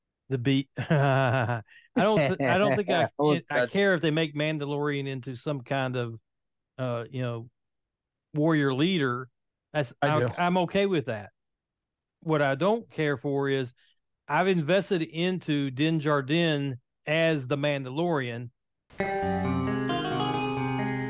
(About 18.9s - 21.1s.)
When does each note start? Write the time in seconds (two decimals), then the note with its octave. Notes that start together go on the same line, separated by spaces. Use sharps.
19.00 G3
19.23 F#2
19.45 C3
19.67 G#3
19.89 D#3 F4
20.05 F#4
20.12 C3
20.20 G#4
20.34 C3 G#4
20.57 C3
20.79 G#3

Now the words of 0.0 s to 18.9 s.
the beat. I don't. th- I don't think I. I care if they make Mandalorian into some kind of, uh, you know, warrior leader. That's I I, I'm okay with that. What I don't care for is I've invested into Din Djarin as the Mandalorian,